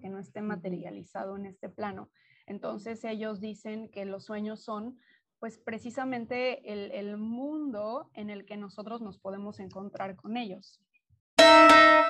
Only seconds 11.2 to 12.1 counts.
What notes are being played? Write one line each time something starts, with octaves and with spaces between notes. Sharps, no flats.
D#4 E5
D#4